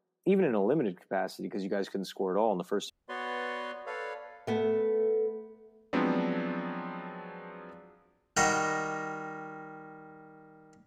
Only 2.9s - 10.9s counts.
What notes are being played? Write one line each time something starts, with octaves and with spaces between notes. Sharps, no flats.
B3 F#4 B4 C#5 D5 C6
A4 B4 C#5 D5 F5
A3 B3 A4
F3 F#3 G#3 B3 C4 D4
D#3 G3 F#4 D#5 G5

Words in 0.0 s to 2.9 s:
even in a limited capacity, because you guys couldn't score at all in the first